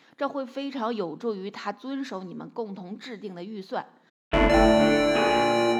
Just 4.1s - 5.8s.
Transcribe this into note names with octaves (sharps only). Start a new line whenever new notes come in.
G1 A3 D4 E4
A2 D5 G5
D3
A#2 G#4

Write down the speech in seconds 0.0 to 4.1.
这会非常有助于他遵守你们共同制定的预算。